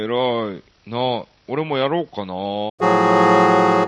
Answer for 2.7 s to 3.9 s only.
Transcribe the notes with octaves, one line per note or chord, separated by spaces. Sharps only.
A2 F3 F#3 F#4 G#4